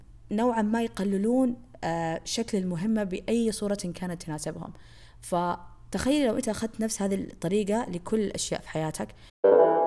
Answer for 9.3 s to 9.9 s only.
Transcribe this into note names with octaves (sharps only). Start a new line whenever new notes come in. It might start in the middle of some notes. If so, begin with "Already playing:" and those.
G2
F2
E3